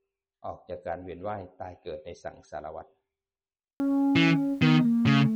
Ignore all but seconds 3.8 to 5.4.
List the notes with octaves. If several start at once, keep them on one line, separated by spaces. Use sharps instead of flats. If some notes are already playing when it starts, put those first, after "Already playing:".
Already playing: C#4
E3
D#3 B3
A#3
C#3 A3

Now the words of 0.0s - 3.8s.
ออกจากการเวียนว่ายตายเกิดในสังสารวัฏ